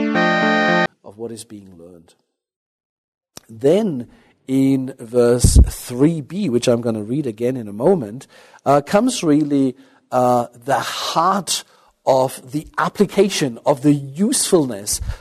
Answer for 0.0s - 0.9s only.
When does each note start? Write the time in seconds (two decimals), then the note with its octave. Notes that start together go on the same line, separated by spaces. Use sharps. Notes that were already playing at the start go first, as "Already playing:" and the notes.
Already playing: A3 D4
0.15 F3 D#5 G5
0.42 A3 D4
0.68 F3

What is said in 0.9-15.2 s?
of what is being learned. Then in verse 3b, which I'm going to read again in a moment, uh, comes really uh, the heart of the application, of the usefulness,